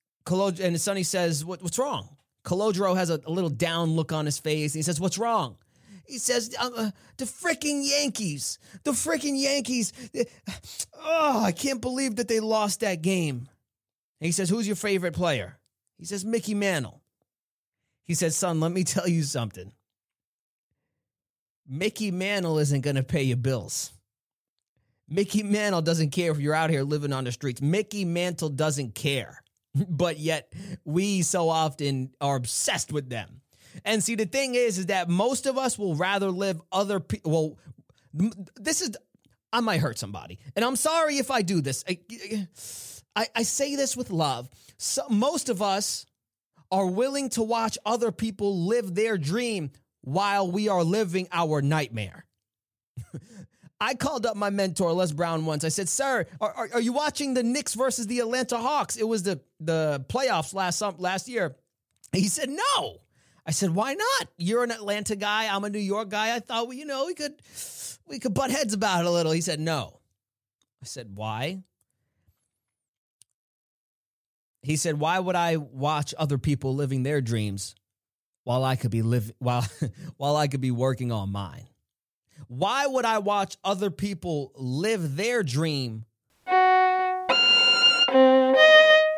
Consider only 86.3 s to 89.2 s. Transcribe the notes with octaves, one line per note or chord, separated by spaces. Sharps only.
F#4
F6
C4
D#5